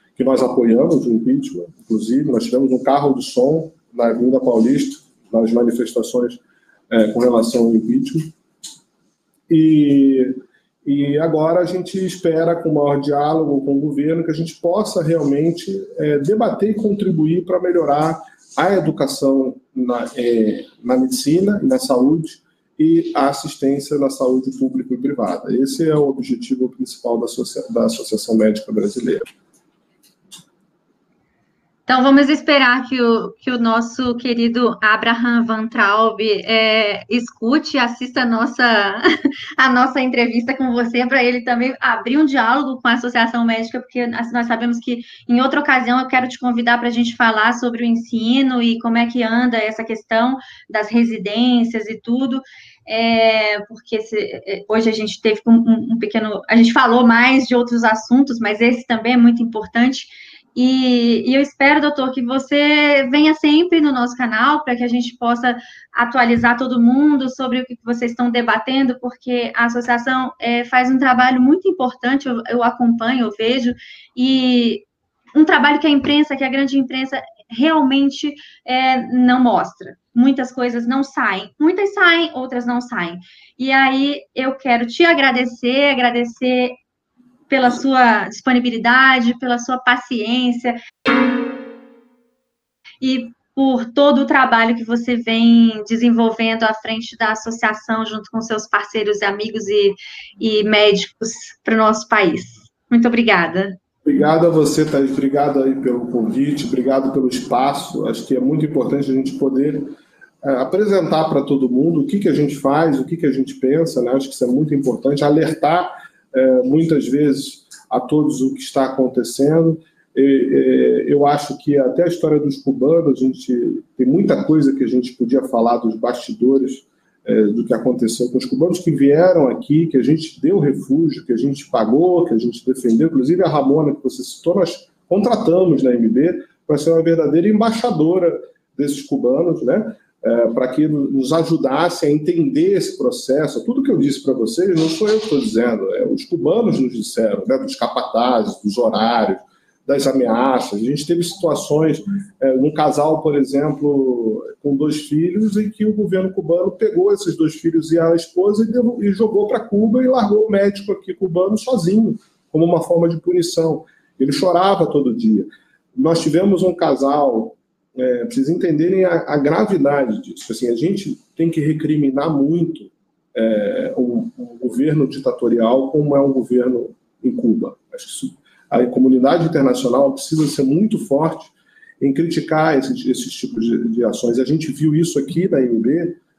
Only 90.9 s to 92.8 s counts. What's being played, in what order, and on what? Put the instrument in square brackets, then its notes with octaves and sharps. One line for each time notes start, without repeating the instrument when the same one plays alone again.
[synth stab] A#3 B3 C#4 A4 A#4 C5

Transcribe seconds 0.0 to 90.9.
que nós apoiamos o impeachment, inclusive. Nós tivemos um carro de som na Avenida Paulista, nas manifestações é, com relação ao impeachment. E e agora a gente espera, com maior diálogo com o governo, que a gente possa realmente é, debater e contribuir para melhorar a educação na, é, na medicina e na saúde e a assistência na saúde pública e privada. Esse é o objetivo principal da, da Associação Médica Brasileira. Então, vamos esperar que o, que o nosso querido Abraham Van Traub é, escute, assista a nossa, a nossa entrevista com você, para ele também abrir um diálogo com a Associação Médica, porque assim, nós sabemos que em outra ocasião eu quero te convidar para a gente falar sobre o ensino e como é que anda essa questão das residências e tudo. É, porque é, hoje a gente teve um, um pequeno. A gente falou mais de outros assuntos, mas esse também é muito importante. E, e, eu espero, doutor, que você venha sempre no nosso canal para que a gente possa atualizar todo mundo sobre o que vocês estão debatendo, porque a associação é, faz um trabalho muito importante, eu, eu, acompanho, eu vejo, e um trabalho que a imprensa, que a grande imprensa realmente é, não mostra. Muitas coisas não saem, muitas saem, outras não saem. E aí eu quero te agradecer, agradecer pela sua disponibilidade, pela sua paciência